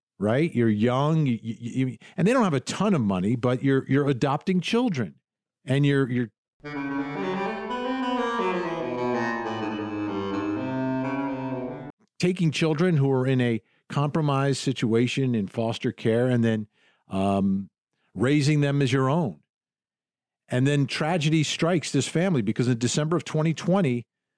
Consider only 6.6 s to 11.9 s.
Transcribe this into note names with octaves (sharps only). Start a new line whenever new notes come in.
D3
C#3
C#3
D3
G3
F#3
G3
A3
B3
C4
B3
A#3
F#3
F3
E3
B2
B2
A#2
A2
G#2
A2
G#2
G2
G#2
C3
C#3
C#3
C3
B2
D3